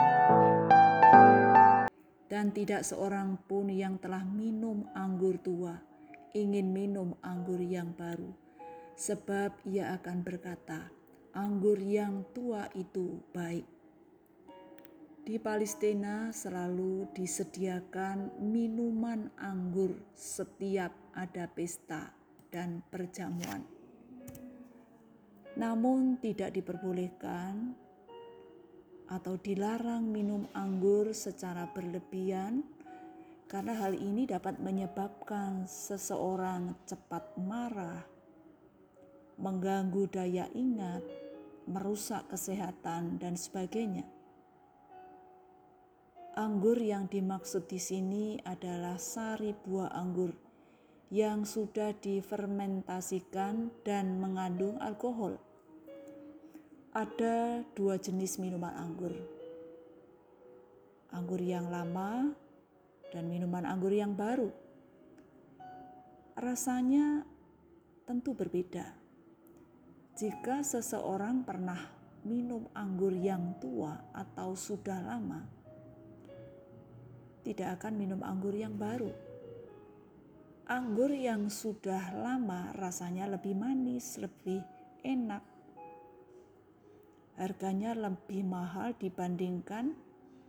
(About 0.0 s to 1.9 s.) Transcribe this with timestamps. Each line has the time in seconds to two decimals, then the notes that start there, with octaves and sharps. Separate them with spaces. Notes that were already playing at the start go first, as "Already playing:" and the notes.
Already playing: C#3 E3 B3 F#5 A5
0.29 A2 E3 A3
0.71 G5
1.03 A5
1.13 A2 G3 B3 G5
1.55 A5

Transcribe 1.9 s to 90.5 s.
Dan tidak seorang pun yang telah minum anggur tua ingin minum anggur yang baru, sebab ia akan berkata, "Anggur yang tua itu baik." Di Palestina selalu disediakan minuman anggur setiap ada pesta dan perjamuan. Namun, tidak diperbolehkan atau dilarang minum anggur secara berlebihan karena hal ini dapat menyebabkan seseorang cepat marah, mengganggu daya ingat, merusak kesehatan, dan sebagainya. Anggur yang dimaksud di sini adalah sari buah anggur yang sudah difermentasikan dan mengandung alkohol. Ada dua jenis minuman anggur. Anggur yang lama dan minuman anggur yang baru. Rasanya tentu berbeda. Jika seseorang pernah minum anggur yang tua atau sudah lama, tidak akan minum anggur yang baru. Anggur yang sudah lama rasanya lebih manis, lebih enak. Harganya lebih mahal dibandingkan